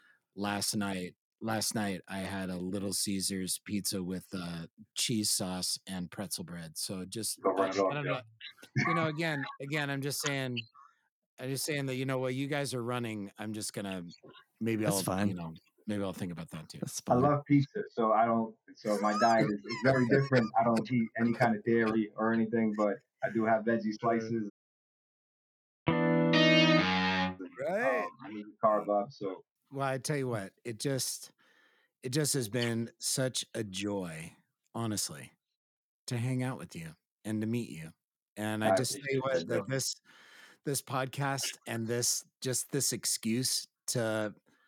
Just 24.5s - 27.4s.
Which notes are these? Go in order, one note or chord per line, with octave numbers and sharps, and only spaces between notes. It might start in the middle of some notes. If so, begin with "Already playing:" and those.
E3 B3 D4
D#4
F#2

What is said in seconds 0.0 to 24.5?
last night, last night I had a Little Caesars pizza with uh, cheese sauce and pretzel bread. So just Go I, right off, I don't yeah. know. You know, again, again, I'm just saying. I'm just saying that you know what you guys are running. I'm just gonna maybe That's I'll fine. you know maybe I'll think about that too. That's I love pizza, so I don't. So my diet is, is very different. I don't eat any kind of dairy or anything, but I do have veggie slices,